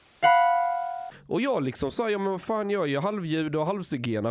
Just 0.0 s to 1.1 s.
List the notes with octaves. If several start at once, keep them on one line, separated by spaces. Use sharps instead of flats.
F5 F#5 B5